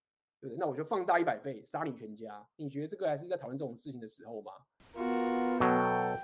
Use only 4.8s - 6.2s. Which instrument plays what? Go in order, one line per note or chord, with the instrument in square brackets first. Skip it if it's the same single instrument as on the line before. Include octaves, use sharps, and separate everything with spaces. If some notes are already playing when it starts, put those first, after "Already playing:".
[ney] B3 [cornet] F4 [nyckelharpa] F#4 A#4
[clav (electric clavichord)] B2 F#3 [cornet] A4 [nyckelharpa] G5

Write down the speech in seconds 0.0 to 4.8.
对不对？那我就放大一百倍，杀你全家。你觉得这个还是在讨论这种事情的时候吗？